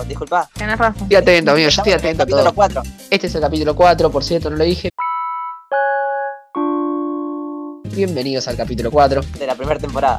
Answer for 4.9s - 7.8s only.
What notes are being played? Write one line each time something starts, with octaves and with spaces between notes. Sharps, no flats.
B5 E6 C#7
C#5 G#5 F#6 G#6
D4 F4 C#6